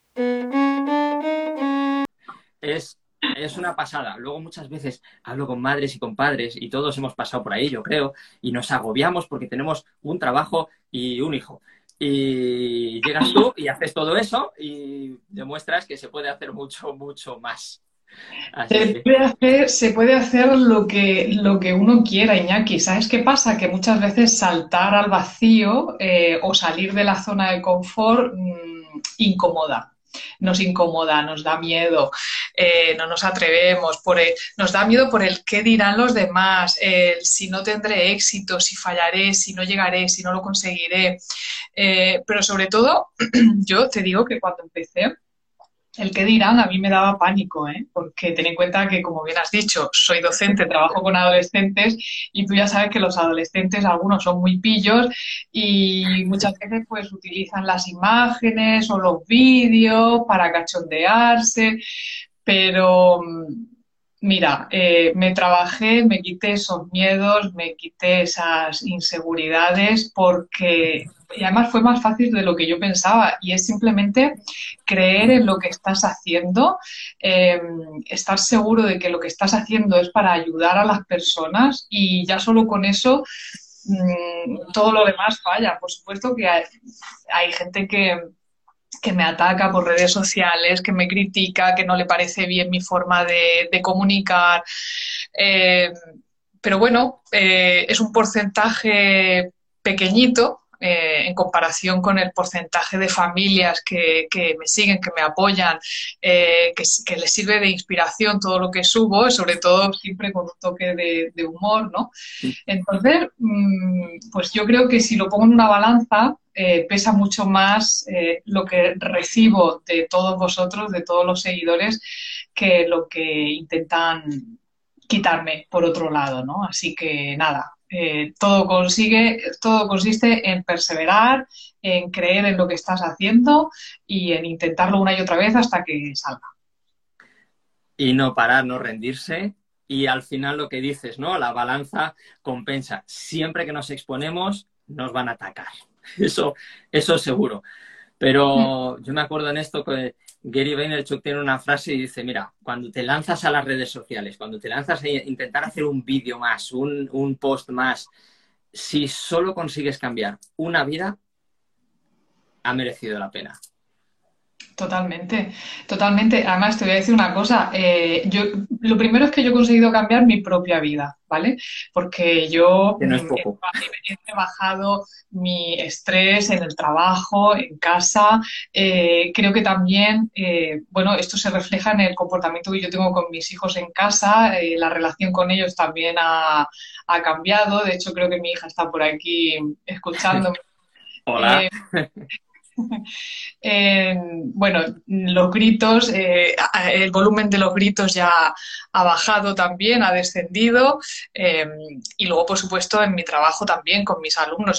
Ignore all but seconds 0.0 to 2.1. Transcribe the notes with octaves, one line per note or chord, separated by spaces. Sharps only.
B3
C#4
D4
D#4
C#4